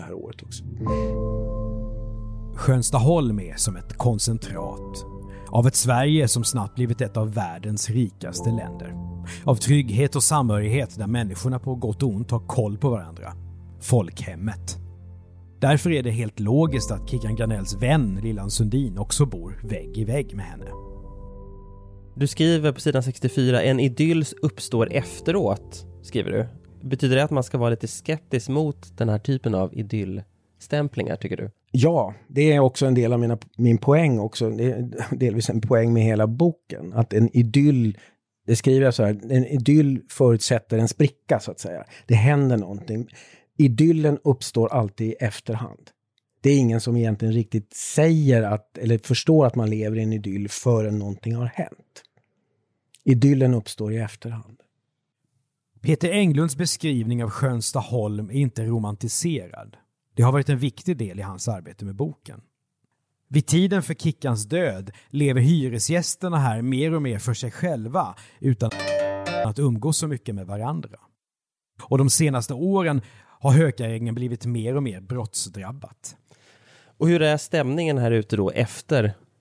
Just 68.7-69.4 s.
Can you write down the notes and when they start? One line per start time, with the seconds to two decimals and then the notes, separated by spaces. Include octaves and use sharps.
68.71 G2 D#5
68.79 D5
68.87 D#5
68.99 G2
69.26 F3 D5